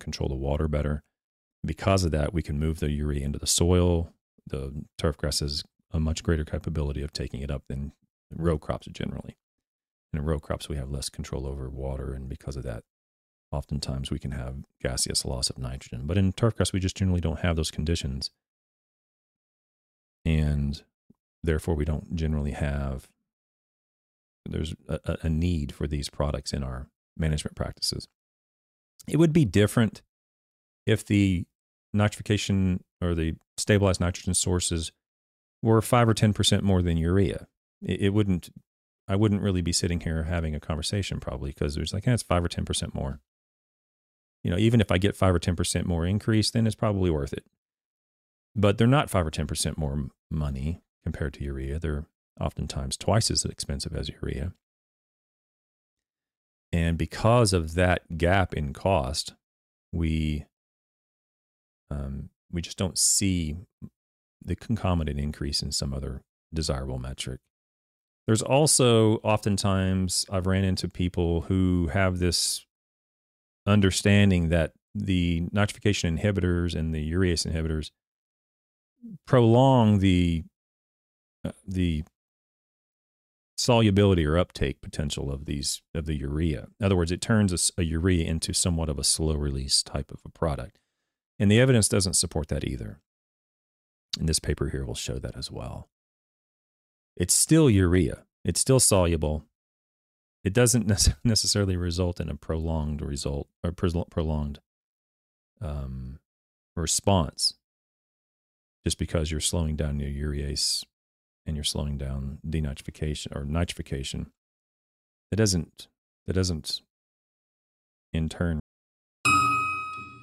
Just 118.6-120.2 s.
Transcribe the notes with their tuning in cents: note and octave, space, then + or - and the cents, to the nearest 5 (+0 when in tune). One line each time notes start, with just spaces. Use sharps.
D#6 +30